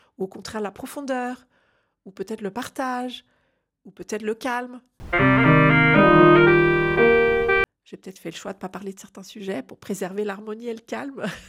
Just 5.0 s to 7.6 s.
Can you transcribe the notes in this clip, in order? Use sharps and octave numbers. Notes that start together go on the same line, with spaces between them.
F3
C3 G3
A#3
D#3 G3
A#3
G3 D#4
F3
D#3
F3
A#4
G4
A#3 G4
G4